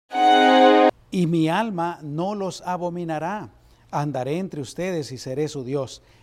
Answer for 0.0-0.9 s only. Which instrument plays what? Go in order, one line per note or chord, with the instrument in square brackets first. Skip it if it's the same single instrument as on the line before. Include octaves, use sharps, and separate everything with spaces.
[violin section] C4 D#4 G#4 F#5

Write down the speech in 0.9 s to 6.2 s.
y mi alma no los abominará. Andaré entre ustedes y seré su Dios,